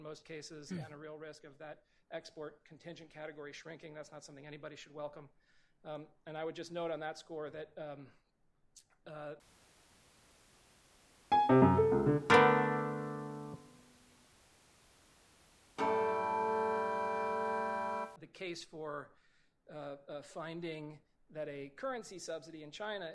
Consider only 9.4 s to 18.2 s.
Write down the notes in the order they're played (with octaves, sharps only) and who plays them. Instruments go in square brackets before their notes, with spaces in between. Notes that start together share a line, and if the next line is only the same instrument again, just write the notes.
[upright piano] G#5
C3
F#2
A4
C#2
D3
[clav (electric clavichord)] D3 A3 D4 [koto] B3 A#4
[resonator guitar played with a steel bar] F#2 A2 A4 [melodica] G3 A3 G5